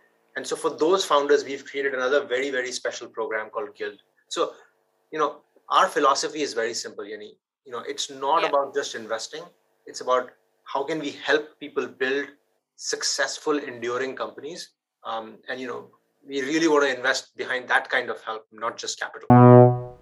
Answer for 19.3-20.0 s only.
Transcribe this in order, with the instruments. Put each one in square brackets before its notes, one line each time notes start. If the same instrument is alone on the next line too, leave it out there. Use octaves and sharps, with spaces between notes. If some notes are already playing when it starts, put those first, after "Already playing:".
Already playing: [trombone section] B2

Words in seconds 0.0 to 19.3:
And so for those founders, we've created another very, very special program called Guild. So, you know, our philosophy is very simple, Yeni. You know, it's not yeah. about just investing. It's about how can we help people build successful, enduring companies. Um, and, you know, we really want to invest behind that kind of help, not just capital.